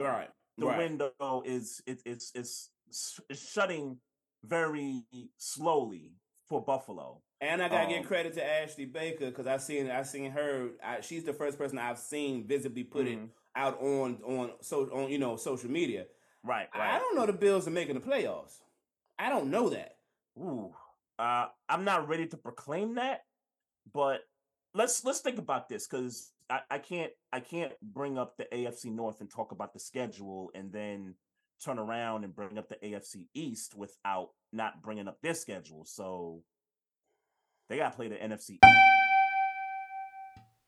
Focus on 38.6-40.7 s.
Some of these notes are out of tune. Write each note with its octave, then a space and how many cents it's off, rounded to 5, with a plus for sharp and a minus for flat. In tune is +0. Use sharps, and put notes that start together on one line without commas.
G5 -30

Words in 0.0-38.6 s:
Right. The right. window is it, it's it's it's shutting very slowly for Buffalo. And I gotta Um, give credit to Ashley Baker because I seen I seen her. I, she's the first person I've seen visibly put Mhm. it out on on so on you know social media. Right, right. I don't know the Bills are making the playoffs. I don't know that. Ooh, uh, I'm not ready to proclaim that, but let's let's think about this because I, I can't I can't bring up the AFC North and talk about the schedule and then turn around and bring up the AFC East without not bringing up their schedule. So they got to play the NFC